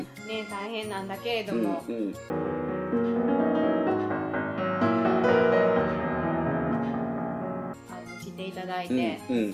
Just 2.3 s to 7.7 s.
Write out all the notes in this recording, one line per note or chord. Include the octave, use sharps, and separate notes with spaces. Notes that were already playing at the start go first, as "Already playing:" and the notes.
Already playing: E2 D#3 F#3 B3
E2
F#3
A#2 A#3
A#1 B3
C#4
A#1 D#4
D#4
F#3 E4
G#2 F#4
G#1
G#1
F#3
A#2 E4
A#1 F#4
B4
A#1 A#4
F#3 D#5
D#2
E1
E3
C#3
A#2
A#1
A#1
F#3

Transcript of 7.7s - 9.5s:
あの来ていただいうんてうん。